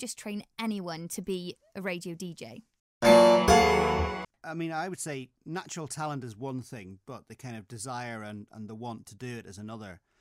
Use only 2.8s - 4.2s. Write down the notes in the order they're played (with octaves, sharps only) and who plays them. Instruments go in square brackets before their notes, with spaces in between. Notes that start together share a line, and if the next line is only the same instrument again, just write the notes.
[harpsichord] A#2 A5 [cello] E3 F#3
[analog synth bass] D#2 [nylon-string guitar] G#4 A4 F5 [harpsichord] F#5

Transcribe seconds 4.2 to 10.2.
I mean, I would say natural talent is one thing, but the kind of desire and, and the want to do it is another.